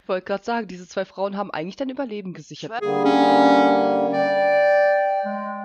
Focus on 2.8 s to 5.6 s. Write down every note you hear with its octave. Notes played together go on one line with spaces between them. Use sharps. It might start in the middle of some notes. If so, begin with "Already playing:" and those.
D3 G3 A#3 G#4
C#4
D5 G5
G#3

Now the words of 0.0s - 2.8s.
Ich wollte gerade sagen, diese zwei Frauen haben eigentlich dein Überleben gesichert Schwöre.